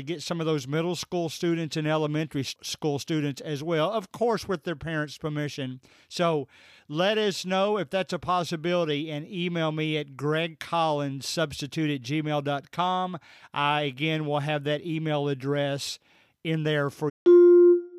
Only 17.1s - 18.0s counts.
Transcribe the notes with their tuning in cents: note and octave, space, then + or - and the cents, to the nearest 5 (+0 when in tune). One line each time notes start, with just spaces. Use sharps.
F4 +10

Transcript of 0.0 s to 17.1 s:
get some of those middle school students and elementary school students as well, of course, with their parents' permission. So let us know if that's a possibility and email me at gregcollinssubstitute at gmail.com. I, again, will have that email address in there for